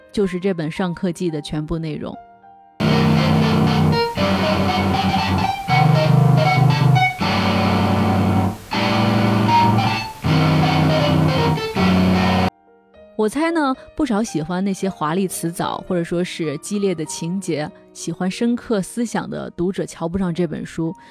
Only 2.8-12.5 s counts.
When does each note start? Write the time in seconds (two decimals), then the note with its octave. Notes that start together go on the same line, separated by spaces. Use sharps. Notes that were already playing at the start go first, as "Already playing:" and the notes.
Already playing: F#2 D#3 A3 D4
2.91 A#4
3.17 C5
3.42 A4
3.67 A4
3.92 A#4
4.17 F#2 D3 G3 D4 D5
4.43 D#5
4.68 F#5
4.94 G5
5.09 G5
5.18 A5
5.38 A5
5.44 G5
5.69 C3 D#3 F#5
5.95 D#5
6.38 D#5
6.45 F#5
6.70 A5
6.96 F#5
7.21 G2 F#3 A3 D4 A5
8.73 A2 G3 D4 A5
9.48 A#5
9.78 G5
9.87 A5
10.24 F#2 D#3 C4 D#4
10.63 F#5
10.89 D#5
11.00 D5
11.28 C5
11.38 A#4
11.57 A4
11.76 F#2 F#3 A3 G4
12.14 F#4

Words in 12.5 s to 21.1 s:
我猜呢，不少喜欢那些华丽辞藻或者说是激烈的情节、喜欢深刻思想的读者瞧不上这本书。